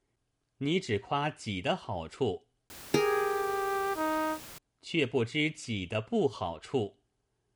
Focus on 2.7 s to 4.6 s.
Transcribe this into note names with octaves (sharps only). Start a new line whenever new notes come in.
G4 G#4 A#4
D#4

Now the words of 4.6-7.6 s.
却不知己的不好处。